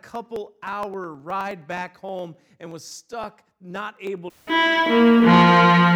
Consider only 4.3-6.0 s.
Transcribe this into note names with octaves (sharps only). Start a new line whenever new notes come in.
E4
A#3
F3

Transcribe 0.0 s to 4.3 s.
couple hour ride back home and was stuck, not able